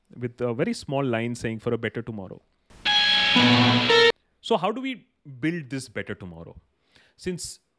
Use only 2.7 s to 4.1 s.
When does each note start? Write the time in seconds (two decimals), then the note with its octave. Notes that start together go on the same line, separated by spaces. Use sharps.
2.86 B1 G#5
3.36 A#2 B3
3.90 A4 A#4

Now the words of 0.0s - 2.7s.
with a very small line saying for a better tomorrow